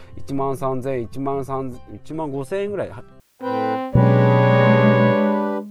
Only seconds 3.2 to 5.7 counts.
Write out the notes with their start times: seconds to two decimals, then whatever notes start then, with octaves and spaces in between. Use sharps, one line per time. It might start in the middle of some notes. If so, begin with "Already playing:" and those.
3.42 A2 C4 B4 G5
3.95 B2 F#3 G#3 C#4 D4 G4 B4 C#5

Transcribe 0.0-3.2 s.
1万3000円1万1万5000円ぐらい